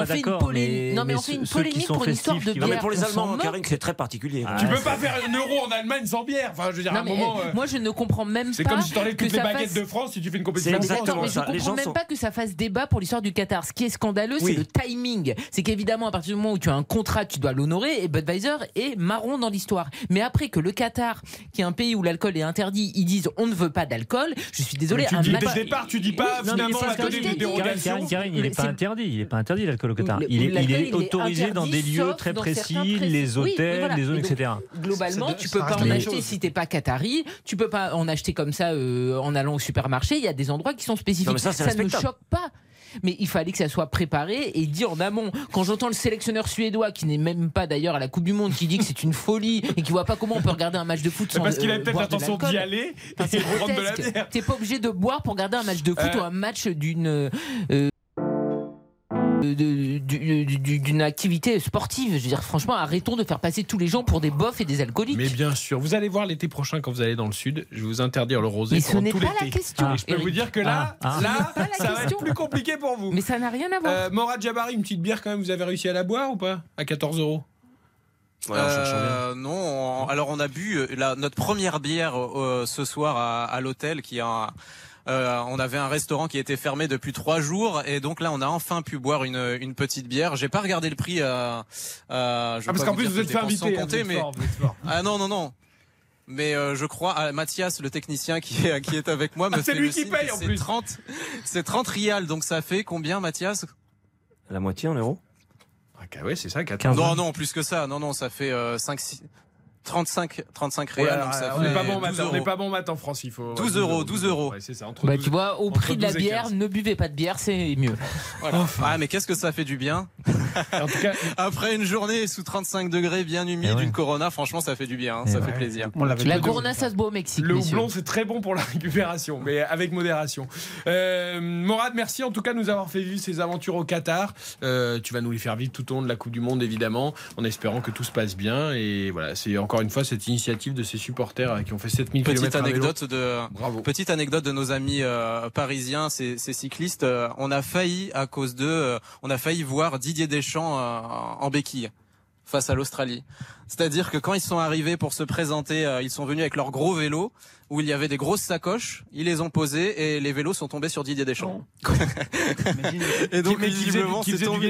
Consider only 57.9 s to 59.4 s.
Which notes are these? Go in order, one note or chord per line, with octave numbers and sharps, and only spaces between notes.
D3 F3 A3
A2 E3 B3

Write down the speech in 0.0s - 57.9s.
pas, fait une polémique. mais- non mais, mais on fait une polémique pour une histoire de bière. Non, mais pour les Allemands. Karine, c'est très particulier. Tu peux pas faire un euro en Allemagne sans bière. Enfin, je veux dire, à un mais, moment. euh, euh, moi je ne comprends même C'est pas comme si tu enlèves que toutes les ça baguettes fasse- de France si tu fais une compétition C'est de France. exactement je ça. Les comprends même sont- pas que ça fasse débat pour l'histoire du Qatar. Ce qui est scandaleux, c'est le timing. C'est qu'évidemment, à partir du moment où tu as un contrat, tu dois l'honorer. Et Budweiser est marron dans l'histoire. Mais après que le Qatar, qui est un pays où l'alcool est interdit, ils disent on ne veut pas d'alcool. Je suis désolé. Un départ tu dis pas finalement c'est on une dérogation. Karine, Karine, il n'est pas interdit. Il n'est pas interdit l'alcool au Qatar. Il est, il l'alcool, est il est autorisé dans des lieux très précis, les hôtels, les zones, etc. Globalement, tu peux pas en acheter si t'es pas qatari. Tu peux pas en acheter comme ça euh, en allant au supermarché. Il y a des endroits qui sont spécifiques. Ça, ne choque pas. Mais il fallait que ça soit préparé et dit en amont. Quand j'entends le sélectionneur suédois, qui n'est même pas d'ailleurs à la Coupe du Monde, qui dit que c'est une folie et qui voit pas comment on peut regarder un match de foot sans Parce qu'il euh, avait peut-être l'intention d'y aller et prendre de la bière. T'es pas obligé de boire pour regarder un match de foot Euh. ou un match d'une euh,